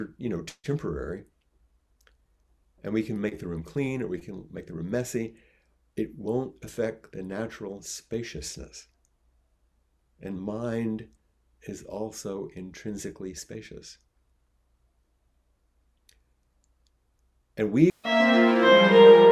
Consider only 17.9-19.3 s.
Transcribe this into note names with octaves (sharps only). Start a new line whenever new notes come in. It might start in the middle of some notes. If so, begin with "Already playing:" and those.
A#3 E5
C4
F4
E4
F3 C5
G#3
G3
G#3 A#4